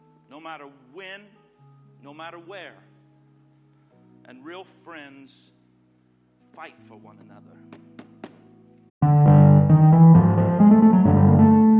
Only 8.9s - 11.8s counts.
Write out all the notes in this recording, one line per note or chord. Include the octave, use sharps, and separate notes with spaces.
D3
G2 D3
D#3
E3
G#2 F3
F3
G#3
A3
A3
F#3
G2 D3 F#3
G3
A#3
A3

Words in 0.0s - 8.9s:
no matter when, no matter where. And real friends fight for one another.